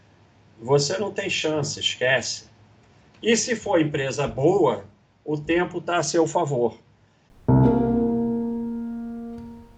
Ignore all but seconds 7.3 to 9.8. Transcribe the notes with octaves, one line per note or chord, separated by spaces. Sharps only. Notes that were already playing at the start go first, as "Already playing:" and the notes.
C2
A#3